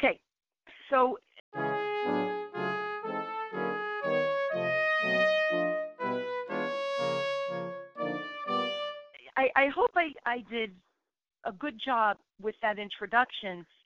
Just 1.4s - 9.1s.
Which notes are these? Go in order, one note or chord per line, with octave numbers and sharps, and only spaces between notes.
C#3 E3 G#3 C#4 G#4
A2 F#3 B3 D4 F4
C#3 F#3 A3 D4 F4 G#4
E3 G#3 C4 D#4 A4
D3 F#3 A#3 C#4 E4 G#4
D#3 G3 B3 C#5
C3 F3 A3 D#5
B2 F#3 A3 C4
F3 A3 D4 F4
B2 G3 B3 E4 B4
E3 G#3 B3 D4 F4 C#5
C#3 F3 A#3
C#3 F3 A#3
D3 F3 A#3 D#4 D5
A#2 G3 B3 D5